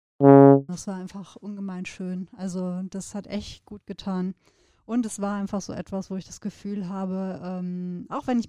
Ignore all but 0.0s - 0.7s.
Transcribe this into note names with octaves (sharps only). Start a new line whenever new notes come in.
C#3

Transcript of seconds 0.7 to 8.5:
Das war einfach ungemein schön. Also das hat echt gut getan. Und es war einfach so etwas, wo ich das Gefühl habe, ähm, auch wenn ich